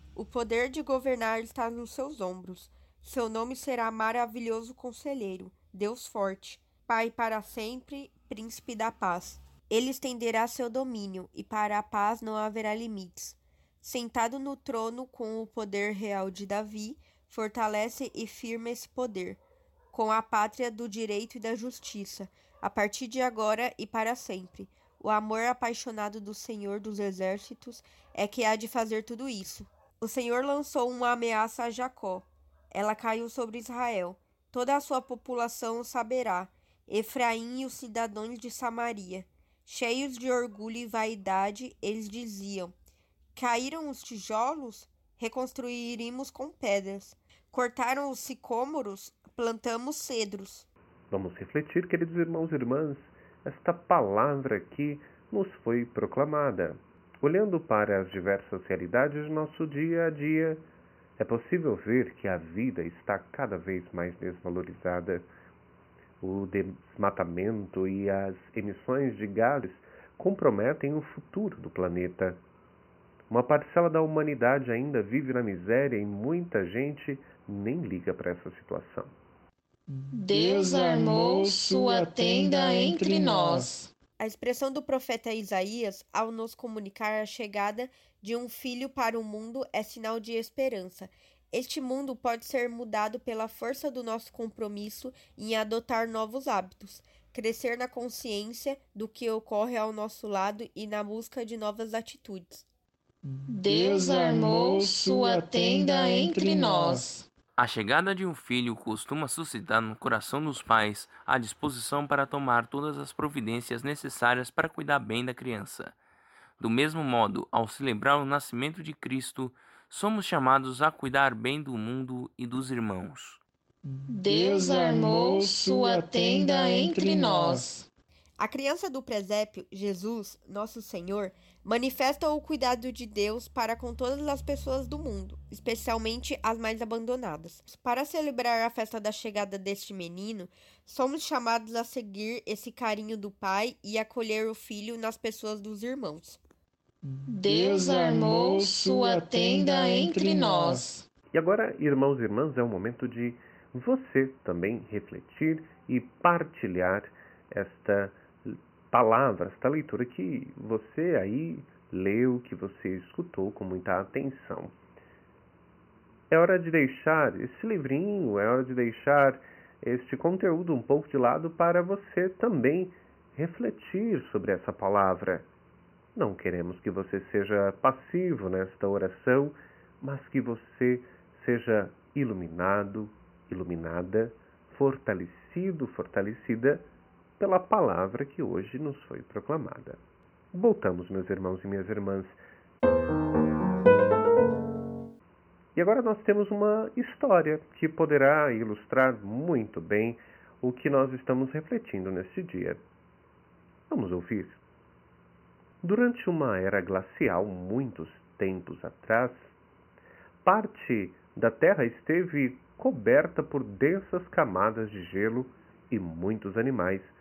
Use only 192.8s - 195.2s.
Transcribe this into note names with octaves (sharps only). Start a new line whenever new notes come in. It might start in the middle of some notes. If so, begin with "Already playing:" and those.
E2 C5
D#3
D#2
F#3
G#2 B4
C5
A3 A4
A#4
F#1 B4